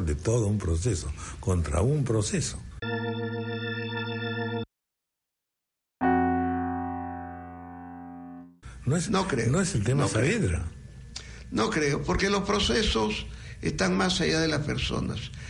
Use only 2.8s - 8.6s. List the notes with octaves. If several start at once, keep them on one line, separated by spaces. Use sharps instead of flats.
A2 A#3 A#4 A5 A6
F2 F#4